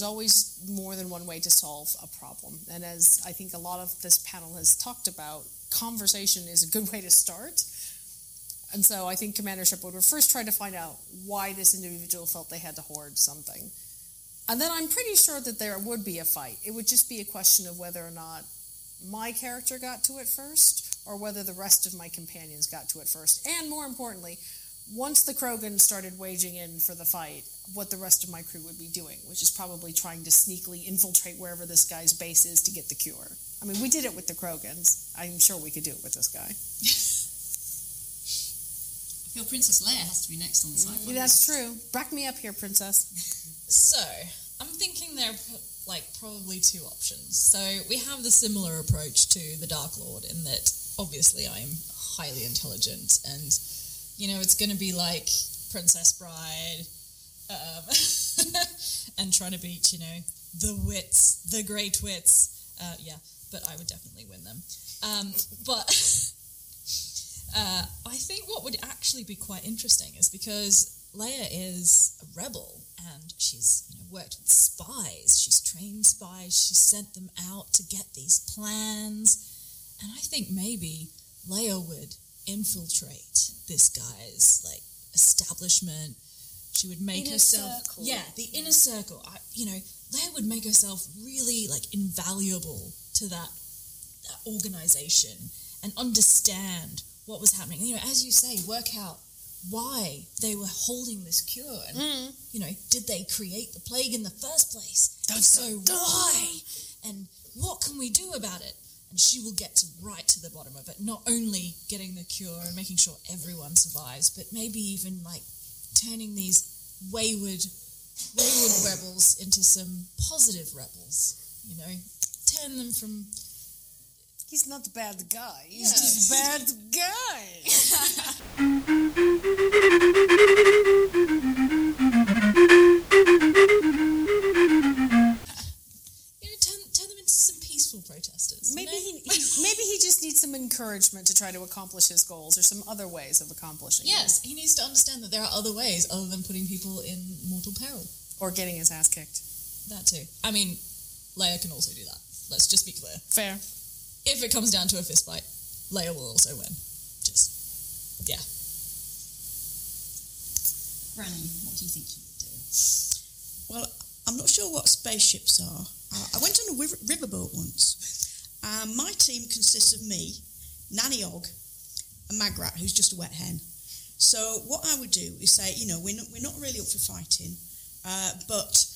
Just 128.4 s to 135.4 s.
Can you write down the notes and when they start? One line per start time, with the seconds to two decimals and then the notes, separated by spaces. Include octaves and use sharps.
128.58 C#4
128.87 D#4
129.16 F4
129.43 G4
129.57 G4
129.72 G#4
129.81 G4
129.90 F4
130.00 F4
130.14 G4
130.29 F4
130.38 G#4
130.47 G4
130.56 G#4
130.64 G4
130.72 G#4
130.85 G4
131.13 F4
131.28 D#4
131.41 C4
131.56 C4
131.70 D#4
131.98 C4
132.12 A#3
132.27 G3
132.35 A#3
132.41 G#3
132.55 F4
132.69 F4
133.12 G4
133.26 F4
133.40 D#4
133.54 G4
133.68 G#4
133.82 D#4
133.92 C#4
133.97 D#4
134.27 G#4
134.41 G4
134.54 F4
134.68 D#4
134.82 C#4
134.96 C4
135.10 A#3